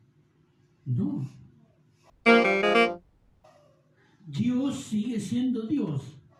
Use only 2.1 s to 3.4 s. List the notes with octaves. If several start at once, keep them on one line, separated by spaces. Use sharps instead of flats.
G2 F3 A#3
G3
G2 F3 G#3
A#3